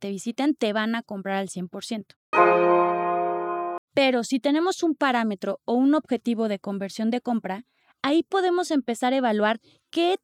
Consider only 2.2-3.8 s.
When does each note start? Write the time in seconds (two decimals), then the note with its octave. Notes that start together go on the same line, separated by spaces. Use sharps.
2.33 F3 G#3 A#4 D#5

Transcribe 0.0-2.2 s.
te visiten te van a comprar al 100%,